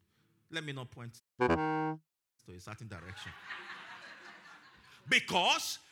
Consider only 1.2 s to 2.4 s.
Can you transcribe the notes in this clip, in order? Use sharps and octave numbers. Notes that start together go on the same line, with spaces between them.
B2
E2
D#3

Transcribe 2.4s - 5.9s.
to a certain direction. because